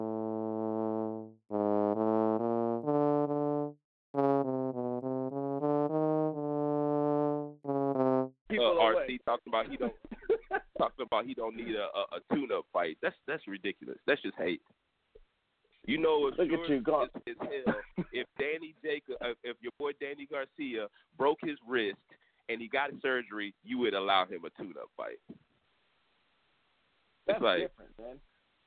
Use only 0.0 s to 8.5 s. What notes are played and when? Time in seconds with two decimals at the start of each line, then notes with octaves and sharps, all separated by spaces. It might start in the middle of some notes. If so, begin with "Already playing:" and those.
Already playing: A2
1.52 G#2
1.95 A2
2.39 A#2
2.84 D3
3.28 D3
4.15 C#3
4.44 C3
4.73 B2
5.03 C3
5.31 C#3
5.61 D3
5.90 D#3
6.34 D3
7.65 C#3
7.95 C3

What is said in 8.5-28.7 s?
people uh. RC talking about he don't talking about he don't need a, a, a tune up fight. That's that's ridiculous. That's just hate. You know if Look at sure you, go- as, as hell if Danny Jacob, uh, if your boy Danny Garcia broke his wrist and he got surgery, you would allow him a tune-up fight. That's like- different, man.